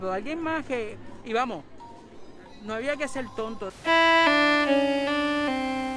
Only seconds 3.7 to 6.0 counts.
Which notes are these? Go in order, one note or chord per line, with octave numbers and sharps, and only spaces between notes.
E4
D4
C#4
D4
C4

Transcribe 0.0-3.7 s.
Pero alguien más que, y vamos, no había que ser tonto.